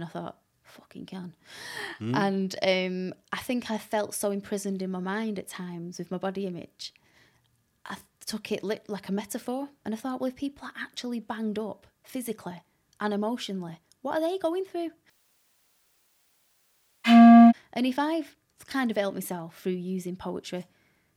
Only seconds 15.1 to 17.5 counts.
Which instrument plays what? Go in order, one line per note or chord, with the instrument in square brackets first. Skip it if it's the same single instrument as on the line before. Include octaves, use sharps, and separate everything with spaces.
[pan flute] A#3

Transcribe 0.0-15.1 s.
I thought, fucking can. And um, I think I felt so imprisoned in my mind at times with my body image. I took it li- like a metaphor, and I thought, well, if people are actually banged up physically and emotionally, what are they going through?